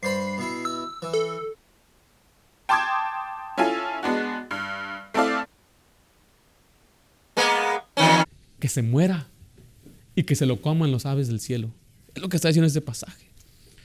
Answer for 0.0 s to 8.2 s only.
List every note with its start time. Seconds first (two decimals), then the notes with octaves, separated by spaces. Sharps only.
0.03 G2 C5 B5 C7
0.38 B2 E4
0.65 E6
1.02 E3
1.13 A4
2.69 G5 A5 C6 D6 D#6 G#6
3.58 C#4 E4 F4 A4 G#5
4.03 G#3 B3 D4 F#4
4.51 G2
5.14 A3 C4 E4 A4 D5 F5
7.37 G#3 A#3 B3
7.97 E2 D#3 C#4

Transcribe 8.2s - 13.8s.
que se muera y que se lo coman los aves del cielo. Es lo que está diciendo este pasaje.